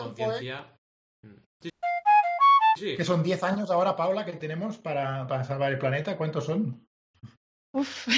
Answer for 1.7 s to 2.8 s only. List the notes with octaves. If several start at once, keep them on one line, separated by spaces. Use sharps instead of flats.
F5
G#5
F5
C#6
A5